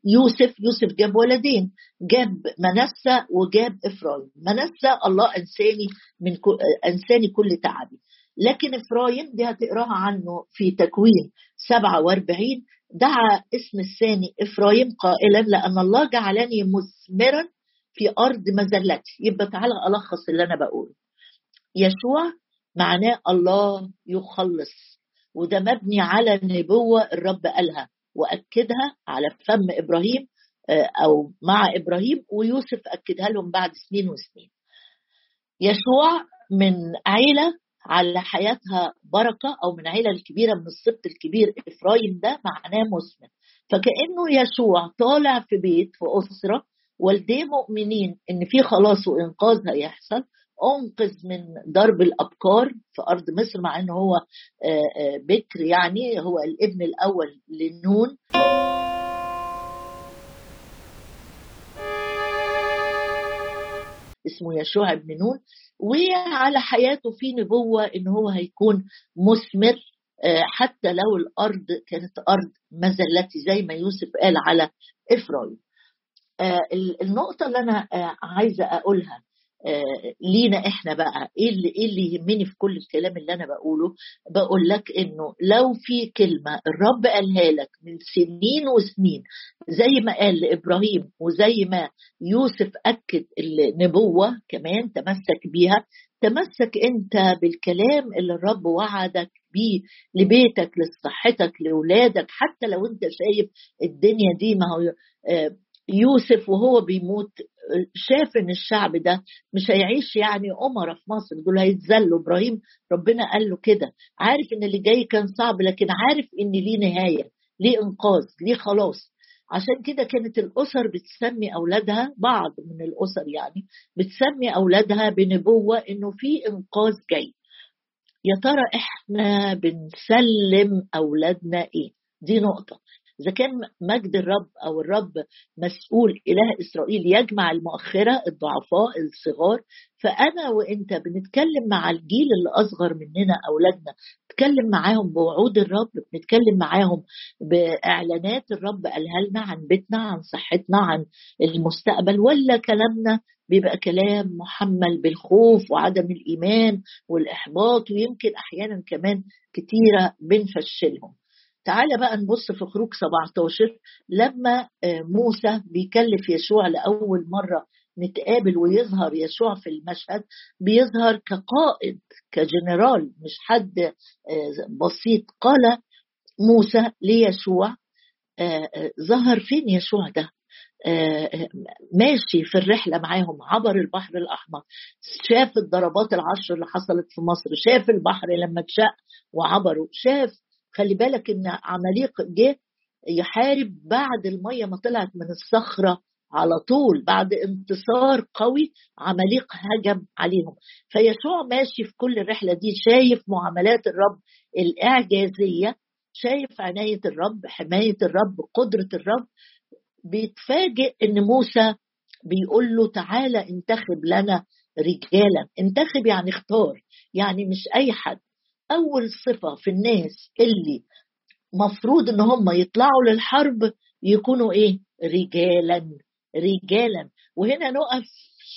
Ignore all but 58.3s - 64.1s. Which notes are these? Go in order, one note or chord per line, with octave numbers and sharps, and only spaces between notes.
C4 F4 C#5
G#4 D5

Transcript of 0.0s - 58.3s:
يوسف يوسف جاب ولدين. جاب منسى وجاب إفرايم. منسى الله أنساني من كل أنساني كل تعبي. لكن إفرايم دي هتقراها عنه في تكوين 47 دعا اسم الثاني إفرايم قائلا لأن الله جعلني مثمرا في أرض مذلتي يبقى تعالى ألخص اللي أنا بقوله. يشوع معناه الله يخلص وده مبني على نبوة الرب قالها وأكدها على فم إبراهيم أو مع إبراهيم ويوسف أكدها لهم بعد سنين وسنين. يشوع من عيلة على حياتها بركة أو من عيلة الكبيرة من السبط الكبير إفرايم ده معناه مسلم. فكأنه يشوع طالع في بيت في أسرة والديه مؤمنين إن في خلاص وإنقاذ هيحصل أنقذ من ضرب الأبكار في أرض مصر مع انه هو بكر يعني هو الابن الأول لنون